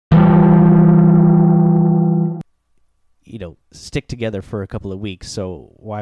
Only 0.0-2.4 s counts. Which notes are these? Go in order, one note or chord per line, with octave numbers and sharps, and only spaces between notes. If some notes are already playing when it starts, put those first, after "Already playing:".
E3 F3 G3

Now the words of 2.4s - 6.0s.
you know stick together for a couple of weeks so why